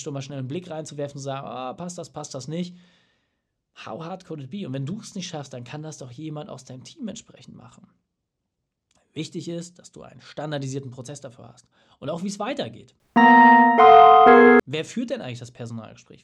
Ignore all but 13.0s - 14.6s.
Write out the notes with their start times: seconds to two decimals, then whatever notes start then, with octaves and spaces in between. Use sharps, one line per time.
13.16 A#3 B3 A#5 A#6
13.78 A4 F5 F#5 C6 D#6
14.26 B3 G#4 A#4 G#6 C7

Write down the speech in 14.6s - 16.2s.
Wer führt denn eigentlich das Personalgespräch?